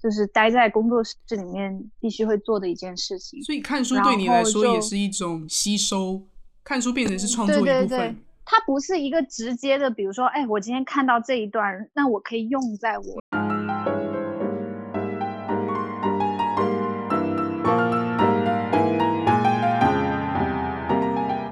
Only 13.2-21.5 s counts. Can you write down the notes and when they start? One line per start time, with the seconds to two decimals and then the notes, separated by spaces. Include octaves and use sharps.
13.32 G#2 F3 G#3 F6
13.50 E6
13.69 G5
13.86 G2 E3 G#3 C#5
14.13 C5
14.40 G#2 G3 A#3 C#5
14.94 G#2 G3 A#3 E5
15.21 G5
15.48 G#2 G3 A#3 A#5
15.68 C#6
15.75 C6
16.03 G2 G3 A#3 A#5
16.20 G#5
16.39 A#5
16.57 G#2 G3 A#3 C6
17.10 G2 E3 A#3 E6
17.38 E6
17.64 A#2 F3 A#3 C#6
17.78 F6
17.92 E6
18.19 G#2 G3 A#3 A#5
18.46 F5
18.72 G#2 E3 A#3 G#5
19.00 A#5
19.27 A#2 G#3 G#5
19.45 G5
19.62 F5
19.81 F2 C#3 F3 G#3 G5
20.35 E2 C3 G3
20.89 C3 G3 A#3 A#5
21.02 A#5
21.16 G#5
21.29 G5